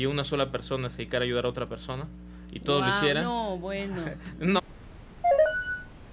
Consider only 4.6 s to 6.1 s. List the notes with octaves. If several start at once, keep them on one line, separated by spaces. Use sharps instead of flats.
F5
C#5
D#5
F#6